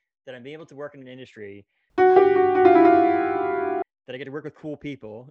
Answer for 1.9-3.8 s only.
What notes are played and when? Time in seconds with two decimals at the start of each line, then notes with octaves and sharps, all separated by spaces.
1.98 F#4
2.16 G4
2.36 F#4
2.55 F#4
2.65 F4
2.75 E4
2.85 F4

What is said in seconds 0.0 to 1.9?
that I'm able to work in an industry